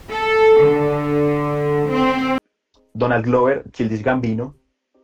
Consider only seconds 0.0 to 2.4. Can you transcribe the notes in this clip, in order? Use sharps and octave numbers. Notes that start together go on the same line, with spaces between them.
A4
D3
C4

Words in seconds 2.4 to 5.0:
Donald Glover, Childish Gambino,